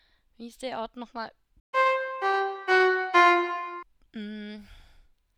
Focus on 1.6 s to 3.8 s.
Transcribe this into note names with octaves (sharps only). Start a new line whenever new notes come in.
C5
G4
F#4
F4